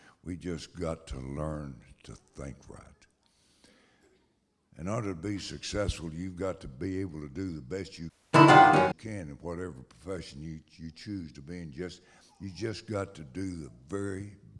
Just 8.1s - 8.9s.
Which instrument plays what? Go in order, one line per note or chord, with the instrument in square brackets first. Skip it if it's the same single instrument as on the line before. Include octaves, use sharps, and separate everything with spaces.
[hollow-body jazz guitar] D3 D#3 E4
G2 D#3 F4 F#5
F#2 C#4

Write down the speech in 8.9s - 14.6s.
can in whatever profession you, you choose to be in. Just you just got to do the very